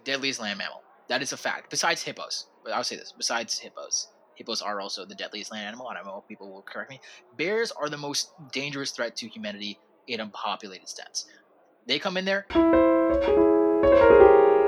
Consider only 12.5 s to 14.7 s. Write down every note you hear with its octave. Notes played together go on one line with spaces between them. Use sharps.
E4
C5
C#5
G#4
E4
C#5
C5
A#4
G#4
G4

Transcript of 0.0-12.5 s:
deadliest land mammal. That is a fact. Besides hippos, but I'll say this: besides hippos, hippos are also the deadliest land animal. I don't know if people will correct me. Bears are the most dangerous threat to humanity in a populated sense. They come in there,